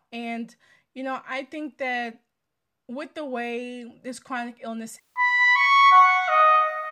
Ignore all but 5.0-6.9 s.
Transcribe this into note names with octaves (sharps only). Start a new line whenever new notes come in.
B5
C#6
F#5
D#5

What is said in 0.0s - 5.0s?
And you know, I think that with the way this chronic illness